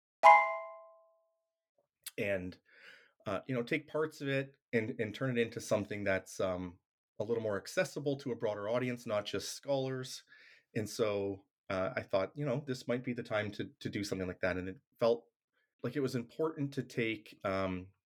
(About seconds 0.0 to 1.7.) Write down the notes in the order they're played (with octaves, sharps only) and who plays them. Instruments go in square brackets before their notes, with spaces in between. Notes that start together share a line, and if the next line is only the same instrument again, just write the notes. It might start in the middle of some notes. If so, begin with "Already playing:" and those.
[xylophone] E5 G#5 B5 C6 C7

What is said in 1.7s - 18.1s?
and uh, you know take parts of it and and turn it into something that's um, a little more accessible to a broader audience, not just scholars. And so uh, I thought, you know, this might be the time to to do something like that, and it felt like it was important to take um,